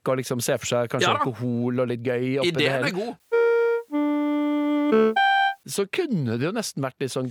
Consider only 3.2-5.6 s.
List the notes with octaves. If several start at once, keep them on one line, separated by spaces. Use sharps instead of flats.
A#4
D4
A3
G5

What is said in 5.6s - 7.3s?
så kunne det jo nesten vært litt sånn